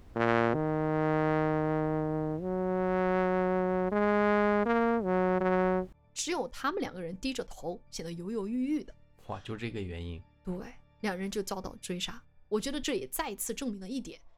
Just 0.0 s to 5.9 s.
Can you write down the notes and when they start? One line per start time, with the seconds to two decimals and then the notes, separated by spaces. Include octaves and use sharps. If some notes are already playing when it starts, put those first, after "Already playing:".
0.16 A#2
0.54 D#3
2.41 F#3
3.92 G#3
4.66 A#3
5.04 F#3
5.41 F#3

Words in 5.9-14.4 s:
只有他们两个人低着头，显得犹犹豫豫的。哇，就这个原因，对，两人就遭到追杀。我觉得这也再次证明了一点：